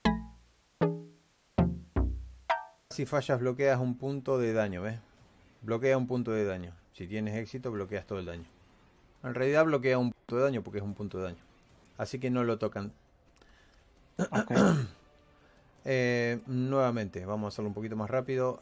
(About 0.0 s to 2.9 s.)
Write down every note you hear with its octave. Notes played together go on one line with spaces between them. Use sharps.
A#1 A3 G#5 B5 A#6
E3 D4 G#4
D#2 C3 F3
B1 F#2
E5 F#5 A5 A#5 D6 G6